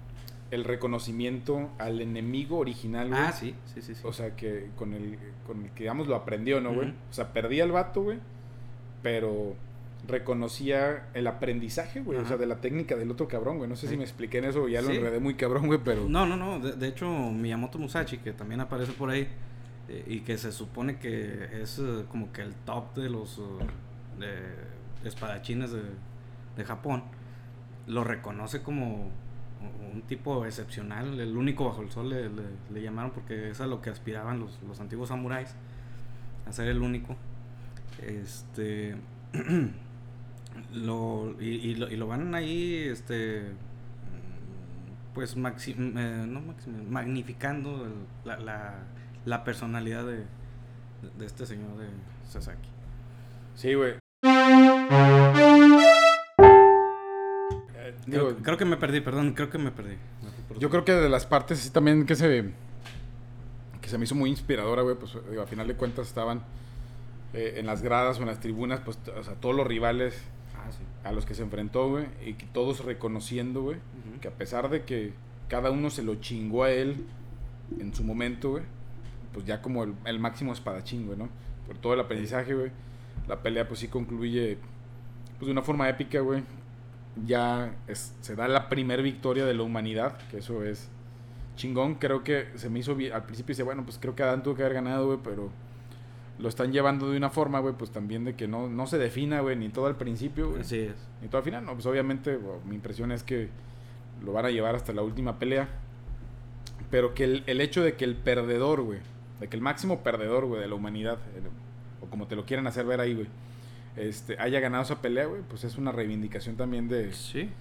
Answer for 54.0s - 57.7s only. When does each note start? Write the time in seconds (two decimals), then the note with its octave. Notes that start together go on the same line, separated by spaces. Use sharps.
54.23 C4
54.89 C#3
55.33 D4
55.77 E5
56.39 G4 A5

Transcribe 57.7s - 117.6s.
eh, Creo, creo que me perdí, perdón, creo que me perdí. Yo creo que de las partes así también que se que se me hizo muy inspiradora, güey, pues digo, a final de cuentas estaban eh, en las gradas o en las tribunas, pues, o sea, todos los rivales Ah, sí. a los que se enfrentó, güey, y que todos reconociendo, güey, que a pesar de que cada uno se lo chingó a él en su momento, güey, pues ya como el, el máximo espadachín, güey, ¿no? Por todo el aprendizaje, güey. La pelea, pues sí concluye, pues de una forma épica, güey. Ya es- se da la primer victoria de la humanidad, que eso es chingón. Creo que se me hizo bien. Al principio dice, bueno, pues creo que Adán tuvo que haber ganado, güey, pero lo están llevando de una forma, güey, pues también de que no, no se defina, güey, ni todo al principio, güey. Así es. Ni todo al final. No, pues obviamente bueno, mi impresión es que lo van a llevar hasta la última pelea. Pero que el, el hecho de que el perdedor, güey, de que el máximo perdedor, güey, de la humanidad, el- o como te lo quieran hacer ver ahí, güey, este, haya ganado esa pelea, güey, pues es una reivindicación también de, Sí.